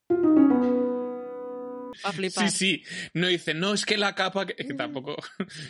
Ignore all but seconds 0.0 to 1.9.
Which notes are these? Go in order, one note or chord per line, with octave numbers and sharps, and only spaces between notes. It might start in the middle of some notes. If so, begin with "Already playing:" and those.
F4
D#4
C#4
B3